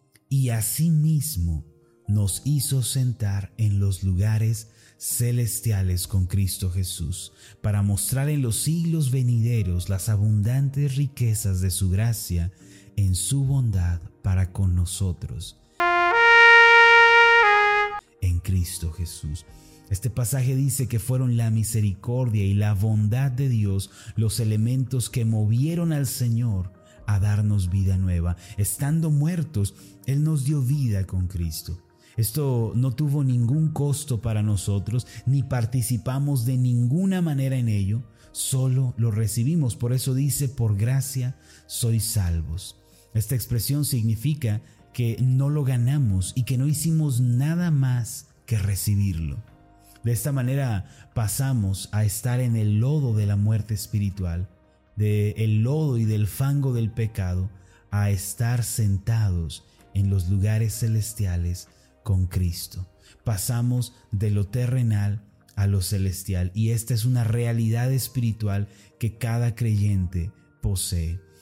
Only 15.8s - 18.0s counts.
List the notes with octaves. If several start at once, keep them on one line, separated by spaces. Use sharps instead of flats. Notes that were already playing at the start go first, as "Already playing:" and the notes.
Already playing: F4
A#4
G#4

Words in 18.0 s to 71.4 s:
en Cristo Jesús. Este pasaje dice que fueron la misericordia y la bondad de Dios los elementos que movieron al Señor a darnos vida nueva. Estando muertos, Él nos dio vida con Cristo. Esto no tuvo ningún costo para nosotros, ni participamos de ninguna manera en ello, solo lo recibimos. Por eso dice, por gracia sois salvos. Esta expresión significa que no lo ganamos y que no hicimos nada más que recibirlo. De esta manera pasamos a estar en el lodo de la muerte espiritual, de el lodo y del fango del pecado, a estar sentados en los lugares celestiales con Cristo. Pasamos de lo terrenal a lo celestial y esta es una realidad espiritual que cada creyente posee.